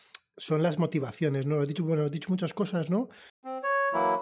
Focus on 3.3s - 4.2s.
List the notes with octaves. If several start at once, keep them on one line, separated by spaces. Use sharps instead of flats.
C4
C#5
E3 F#3 A#3 E4